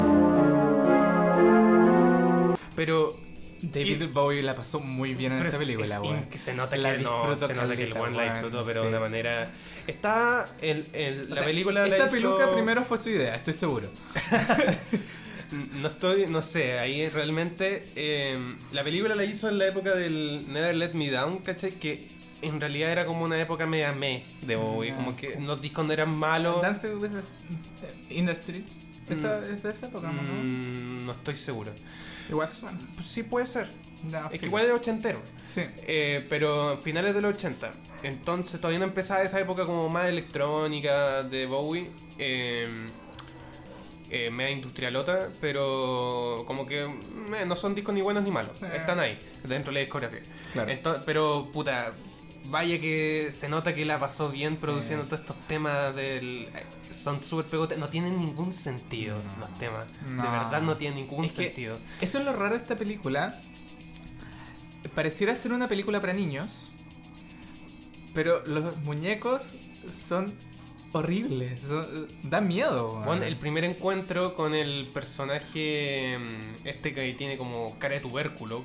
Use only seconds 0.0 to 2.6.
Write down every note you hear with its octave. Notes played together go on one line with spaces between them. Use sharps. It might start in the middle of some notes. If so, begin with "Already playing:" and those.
Already playing: F2 F3 G#3 D4
D3 G#3 C#4
F3 G#3 C#4 G#4
F3 A3 F4 G#4
F3 B3 F#4